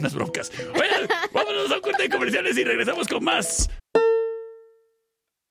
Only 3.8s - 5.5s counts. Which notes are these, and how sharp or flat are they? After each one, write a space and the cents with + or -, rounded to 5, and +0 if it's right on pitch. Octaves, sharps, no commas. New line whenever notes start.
A4 +45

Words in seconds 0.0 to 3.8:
unas broncas. Oye, vámonos a un corte de comerciales y regresamos con más